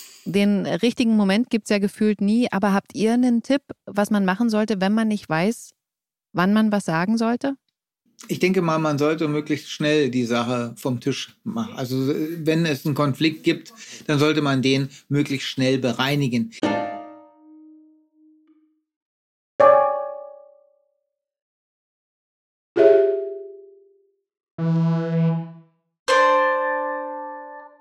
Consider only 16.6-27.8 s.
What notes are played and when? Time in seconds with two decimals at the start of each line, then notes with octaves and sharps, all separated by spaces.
16.63 D#4 D5 F5 A5
19.60 C#5 D5 G5 G#5
22.76 F4 G4 G#4 C#5 E5
24.58 E3
26.08 D4 C5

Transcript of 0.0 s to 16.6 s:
Den richtigen Moment gibt es ja gefühlt nie, aber habt ihr einen Tipp, was man machen sollte, wenn man nicht weiß, wann man was sagen sollte? Ich denke mal, man sollte möglichst schnell die Sache vom Tisch machen. Also wenn es einen Konflikt gibt, dann sollte man den möglichst schnell bereinigen.